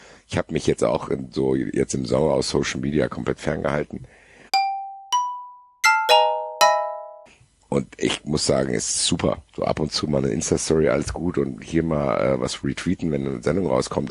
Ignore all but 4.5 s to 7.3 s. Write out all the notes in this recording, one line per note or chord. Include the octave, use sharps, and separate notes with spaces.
G5
B5
A5 E6 F6 B6 C7
B4 D#5 G#5 A#5
D#5 E5 G#5 B5 E6 A#6